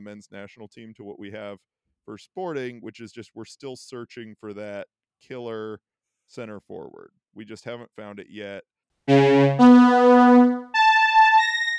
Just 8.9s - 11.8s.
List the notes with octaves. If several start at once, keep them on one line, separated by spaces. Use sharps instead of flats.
C#3
B3
A5
A#6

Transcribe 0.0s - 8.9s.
the men's national team to what we have for sporting, which is just we're still searching for that killer center forward. We just haven't found it yet.